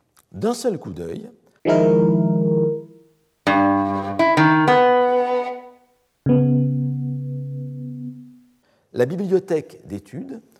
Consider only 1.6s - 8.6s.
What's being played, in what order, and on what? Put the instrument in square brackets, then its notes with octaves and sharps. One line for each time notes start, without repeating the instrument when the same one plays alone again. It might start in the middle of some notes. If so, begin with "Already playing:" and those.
[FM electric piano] D#3 F3 G#3 E4 A#4
[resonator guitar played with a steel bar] G2
E4
D#3
B3
[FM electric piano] C#3 B3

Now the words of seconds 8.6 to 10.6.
la bibliothèque d'études